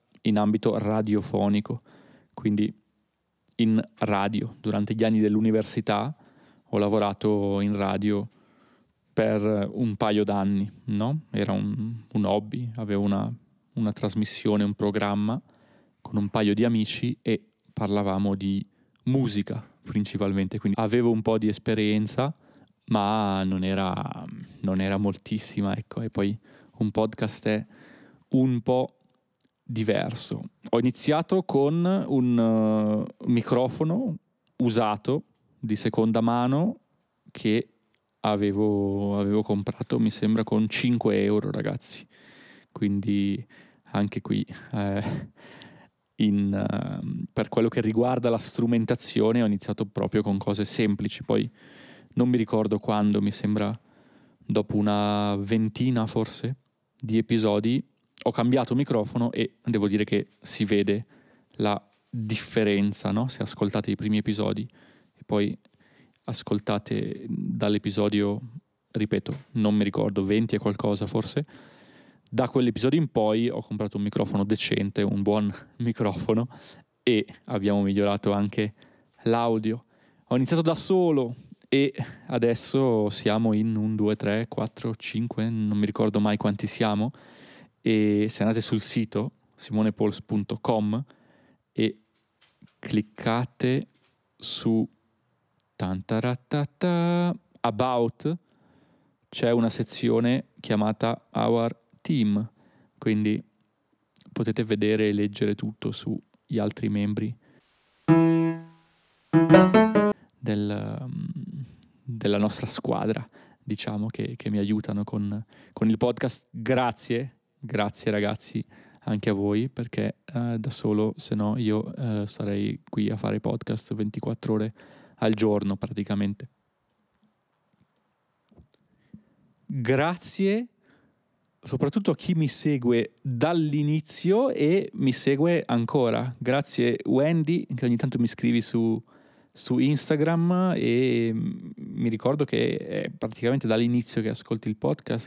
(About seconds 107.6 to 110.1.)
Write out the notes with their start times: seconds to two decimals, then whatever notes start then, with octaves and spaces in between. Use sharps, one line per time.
108.08 E3
109.33 E3
109.49 E3
109.54 F#3
109.74 A3
109.95 G#3